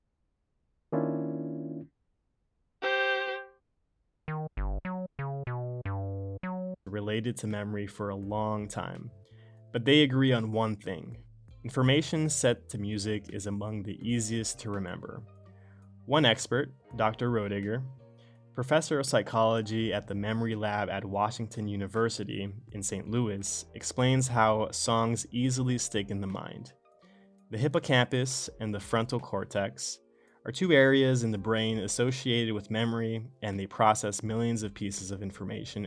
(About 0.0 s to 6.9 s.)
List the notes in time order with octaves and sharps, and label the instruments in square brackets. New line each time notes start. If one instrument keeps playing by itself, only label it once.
[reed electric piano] D#3 A#3 C#4 D4 E4 F4
[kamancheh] G4 C5
[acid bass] D#3
G1
F#3
C#3
B2
G2
F#3